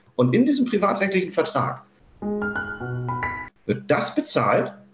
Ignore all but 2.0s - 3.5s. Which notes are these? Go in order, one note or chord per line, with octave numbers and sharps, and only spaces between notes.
G#3
F6
F#6
B2
B5
B6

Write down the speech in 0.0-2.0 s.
Und in diesem privatrechtlichen Vertrag